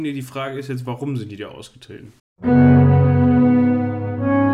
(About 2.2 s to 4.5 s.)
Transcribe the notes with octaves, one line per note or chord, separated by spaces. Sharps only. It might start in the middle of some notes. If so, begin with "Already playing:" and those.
F#2 C#3 B3
B3
G#2
G#2 C#4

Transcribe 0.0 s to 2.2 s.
Die Frage ist jetzt, warum sind die da ausgetreten?